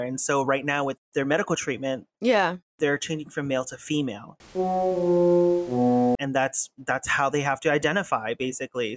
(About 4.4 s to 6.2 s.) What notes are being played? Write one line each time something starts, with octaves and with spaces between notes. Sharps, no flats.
F#3
F3
B2